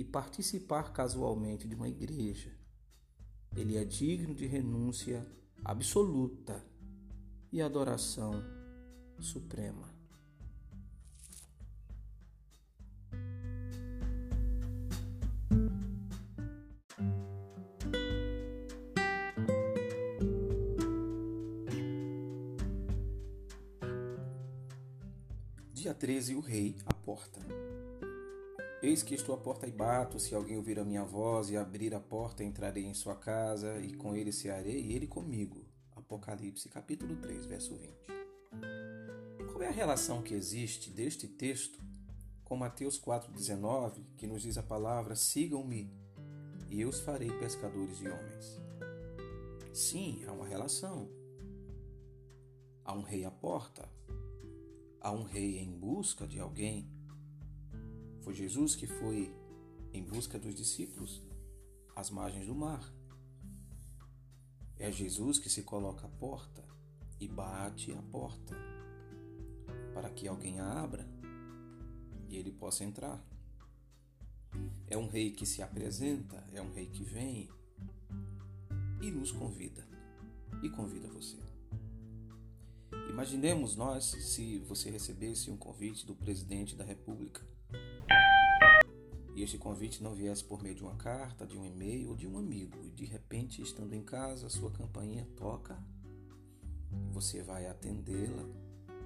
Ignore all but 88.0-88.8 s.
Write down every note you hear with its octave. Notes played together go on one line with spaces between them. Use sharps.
G5
D#5